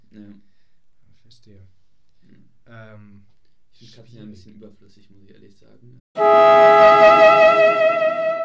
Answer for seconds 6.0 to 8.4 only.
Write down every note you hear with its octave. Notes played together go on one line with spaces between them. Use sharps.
G#4 E5